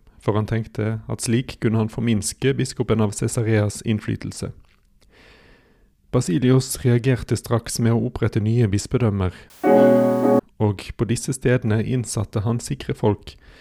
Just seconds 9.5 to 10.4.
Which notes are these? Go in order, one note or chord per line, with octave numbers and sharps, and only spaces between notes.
B2 G#3 C#4 F#4
B2 G#3 C#4 F#4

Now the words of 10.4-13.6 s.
og på disse stedene innsatte han sikre folk,